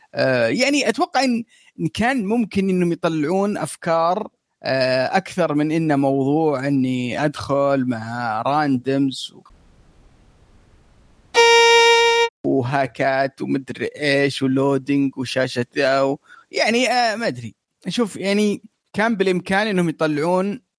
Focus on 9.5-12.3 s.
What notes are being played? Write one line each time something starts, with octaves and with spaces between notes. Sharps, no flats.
A#4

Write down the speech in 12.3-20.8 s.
وهاكات ومدري إيش و loading وشاشة ذا و- يعني آه، ما أدري. شوف يعني كان بالإمكان إنهم يطلعون